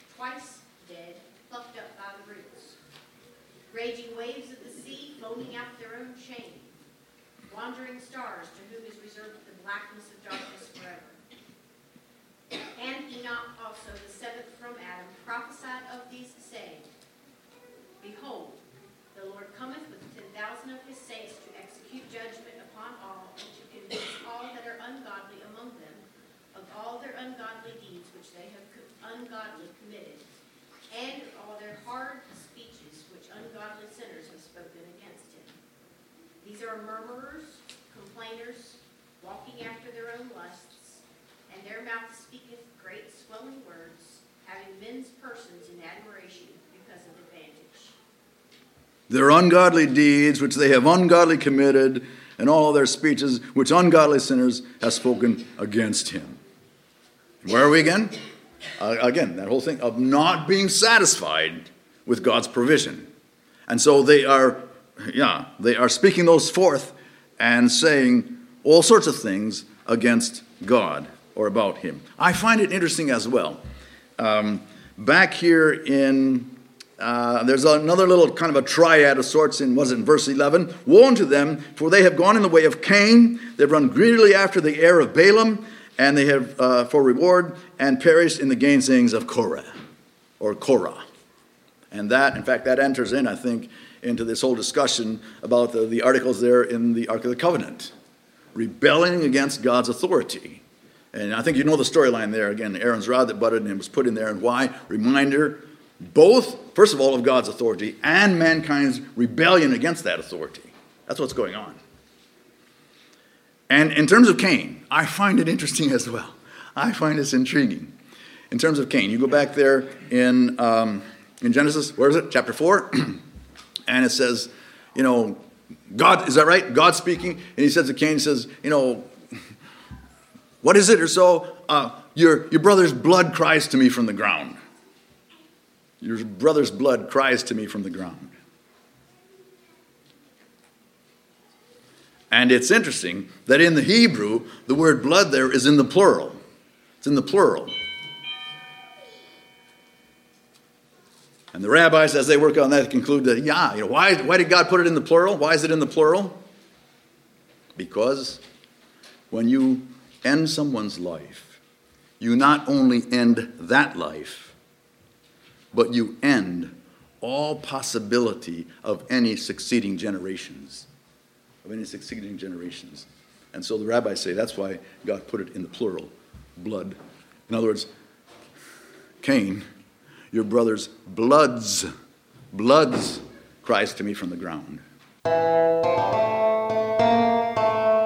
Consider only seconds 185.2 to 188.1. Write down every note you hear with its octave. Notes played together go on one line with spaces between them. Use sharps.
E3
F3
G3
A3
A3
A#3
A3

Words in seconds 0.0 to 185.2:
twice dead, plucked up by the roots. Raging waves of the sea, foaming out their own shame. Wandering stars, to whom is reserved the blackness of darkness forever. And Enoch also, the seventh from Adam, prophesied of these, saying, Behold, the Lord cometh with ten thousand of his saints to execute judgment upon all, and to convince all that are ungodly among them of all their ungodly deeds which they have ungodly committed, and all their hard speeches which ungodly sinners have spoken against him. These are murmurers, complainers, walking after their own lusts, and their mouth speaketh great swelling words, having men's persons in admiration because of advantage. Their ungodly deeds, which they have ungodly committed, and all their speeches, which ungodly sinners have spoken against him. Where are we again? Uh, again, that whole thing of not being satisfied with God's provision. And so they are, yeah, they are speaking those forth and saying all sorts of things against God or about Him. I find it interesting as well. Um, back here in, uh, there's another little kind of a triad of sorts in, was it in verse 11? Woe unto them, for they have gone in the way of Cain, they've run greedily after the heir of Balaam and they have uh, for reward and perished in the gainsayings of Korah or Korah. And that, in fact, that enters in, I think, into this whole discussion about the, the articles there in the Ark of the Covenant, rebelling against God's authority. And I think you know the storyline there. Again, Aaron's rod that budded and was put in there. And why? Reminder, both, first of all, of God's authority and mankind's rebellion against that authority. That's what's going on. And in terms of Cain, I find it interesting as well. I find this intriguing. In terms of Cain, you go back there in, um, in Genesis, where is it? Chapter 4. and it says, you know, God, is that right? God speaking. And he says to Cain, he says, you know, what is it or so? Uh, your, your brother's blood cries to me from the ground. Your brother's blood cries to me from the ground. And it's interesting that in the Hebrew, the word blood there is in the plural. It's in the plural. And the rabbis, as they work on that, conclude that, yeah, you know, why, why did God put it in the plural? Why is it in the plural? Because when you end someone's life, you not only end that life, but you end all possibility of any succeeding generations of any succeeding generations. And so the rabbis say that's why God put it in the plural blood. In other words, Cain, your brother's bloods, bloods cries to me from the ground.